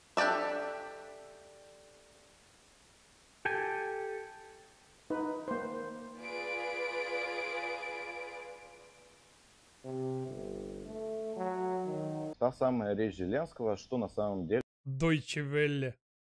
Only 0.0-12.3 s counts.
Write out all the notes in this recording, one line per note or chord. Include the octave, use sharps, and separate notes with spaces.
D4 G4 A4 D5 E5
G4 A4 G5 G#5
D#4 B4
A#3 C5
F4 G#4 B4 D5 D7
C3
G1
A3
F#3
D#3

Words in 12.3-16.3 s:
Та самая речь Зеленского, что на самом деле Deutsche Welle.